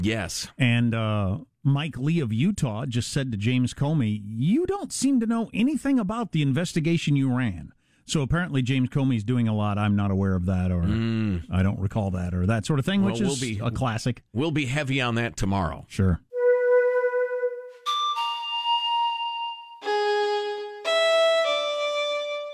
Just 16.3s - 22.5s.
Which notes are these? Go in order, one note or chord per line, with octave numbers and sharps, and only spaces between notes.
B4
D6
A#5
G#4
E5
D5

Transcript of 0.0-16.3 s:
Yes. And uh, Mike Lee of Utah just said to James Comey, "You don't seem to know anything about the investigation you ran." So apparently, James Comey's doing a lot. I'm not aware of that, or I don't recall that, or that sort of thing, Well, which we'll be- a classic. We'll be heavy on that tomorrow. Sure.